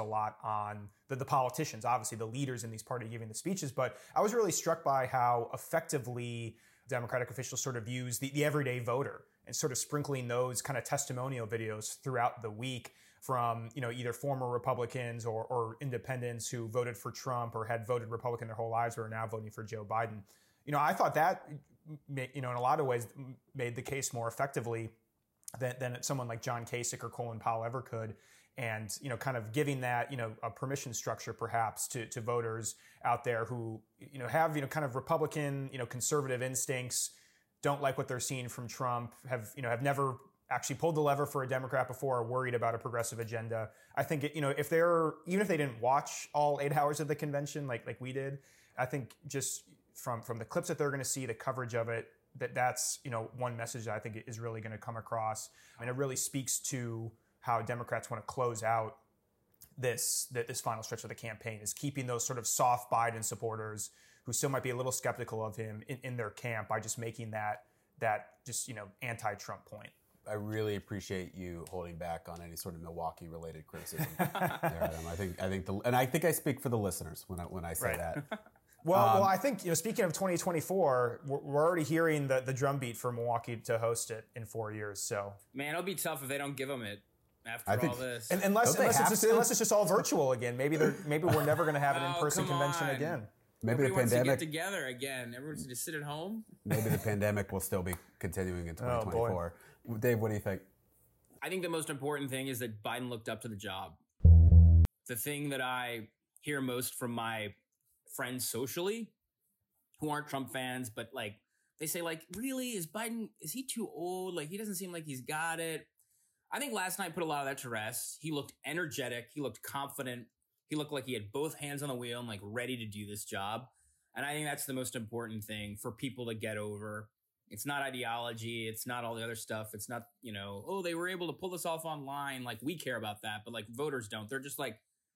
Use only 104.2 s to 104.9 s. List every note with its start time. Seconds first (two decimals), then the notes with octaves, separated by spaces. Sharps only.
104.24 E2
104.51 E2